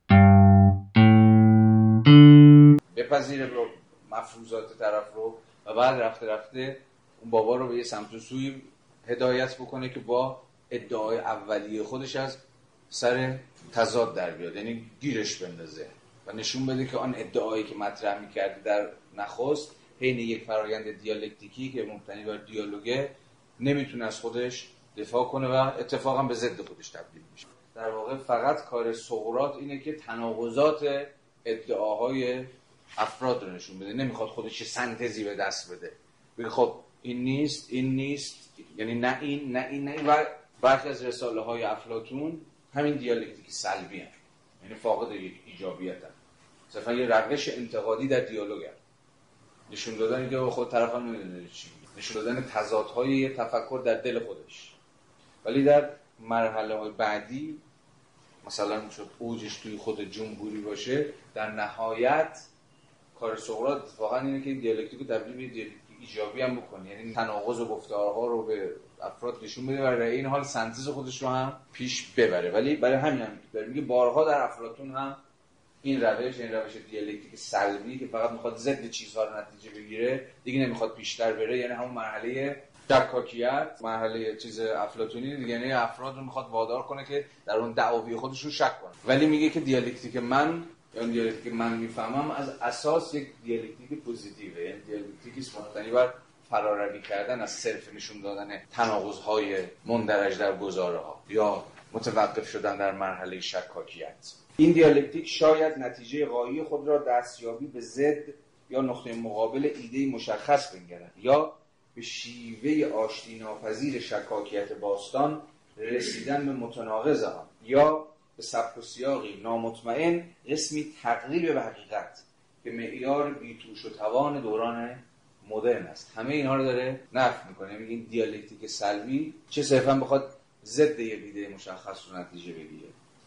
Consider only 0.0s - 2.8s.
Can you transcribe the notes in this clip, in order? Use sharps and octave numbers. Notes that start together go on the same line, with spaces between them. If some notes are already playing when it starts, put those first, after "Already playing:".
G2
A2
D3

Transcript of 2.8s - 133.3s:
بپذیره رو مفروضات طرف رو و بعد رفته رفته اون بابا رو به یه سمت و سوی هدایت بکنه که با ادعای اولیه خودش از سر تضاد در بیاد. یعنی گیرش بندازه و نشون بده که آن ادعایی که مطرح می‌کرده در نخست حین یک فرایند دیالکتیکی که مبتنی بر دیالوگه نمی‌تونه از خودش دفاع کنه و اتفاقا به ضد خودش تبدیل میشه. در واقع فقط کار سقراط اینه که تناقضات ادعاهای افراد رو نشون بده. نمی‌خواد خودش سنتزی به دست بده. بگه خب این نیست این نیست یعنی نه این نه این نه این و برخی از رساله های افلاتون همین دیالکتیک سلبی هم. یعنی فاقد ایجابیت هم. صرفا یه روش انتقادی در دیالوگ هم. نشون دادن که خود طرف هم نمی‌دونه چی نشون دادن تضادهای یه تفکر در دل خودش ولی در مرحله های بعدی مثلا شاید اوجش توی خود جمهوری باشه در نهایت کار سقراط واقعا اینه که دیالکتیک رو تبدیل به ایجابی هم بکنه یعنی تناقض و گفتارها رو به افراد نشون بده و این حال سنتز خودش رو هم پیش ببره. ولی برای همین هم داره. میگه بارها در افلاطون هم این روش این روش دیالکتیک سلبی که فقط می‌خواد ضد چیزها رو نتیجه بگیره دیگه نمی‌خواد پیشتر بره. یعنی همون مرحله شکاکیت مرحله چیز افلاطونی دیگه. یعنی افراد رو می‌خواد وادار کنه که در اون دعاوی خودشون شک کنه. ولی میگه که دیالکتیک من یا دیالکتیک من می‌فهمم از اساس یک دیالکتیک positive ه یعنی دیالکتیکی مبتنی بر فراروی کردن از صرف نشون دادن تناقض های مندرج در گزاره ها یا متوقف شدن در مرحله شکاکیت. این دیالکتیک شاید نتیجه غایی خود را دستیابی به ضد یا نقطه مقابل ایده مشخص بنگرد یا به شیوه آشتی ناپذیر شکاکیت باستان رسیدن به متناقض آن یا به سبک و سیاقی نامطمئن قسمی تقریب به حقیقت که معیار بیتوش و توان دوران مدرن است. همه اینها رو داره نفت می‌کنه. میگه این دیالکتیک سلبی چه صرفا بخواد ضد یه ایده مشخص رو نتیجه بگیره.